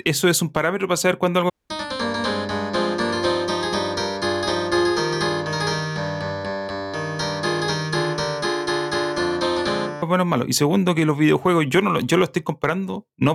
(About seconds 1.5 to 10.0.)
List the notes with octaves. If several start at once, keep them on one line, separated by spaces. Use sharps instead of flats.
D#4
D4
C4
G2 A#3
A#3
G2 G#3 C4
G2 G#3
F3 G#3 C4
G2 A#3 D4
F4
F3 C4 D#4
F3 D#4 G4
G#4
G2 D#4 G4
G2 G4 A#4
G2 F4 G#4
G#4
F3 D#4 G4
F3 F4 G#4
G#4
D#3 G4 A#4
G4
G2 F4 G#4
D#3
A#4
G#4
D#3 G4 A#4
G2
G2
G2
G2
D#3
G2 G4 A#4
D#3 F4 G#4
G#4
D#3 G4 A#4
D3 F4 G#4
D3 G4 A#4
D3 F4 G#4
D3 F4 G#4
D3 F4 G#4
F2 D4 F4
F3 C4 D#4
D4
D3 G#3 C4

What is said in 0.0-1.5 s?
eso es un parámetro para saber cuándo algo